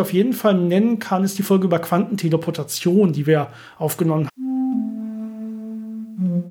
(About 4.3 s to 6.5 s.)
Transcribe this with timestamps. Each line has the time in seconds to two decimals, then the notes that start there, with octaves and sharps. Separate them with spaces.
4.38 C4
4.73 A3
6.17 F#3
6.27 F3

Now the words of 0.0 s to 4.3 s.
auf jeden Fall nennen kann, ist die Folge über Quantenteleportation, die wir aufgenommen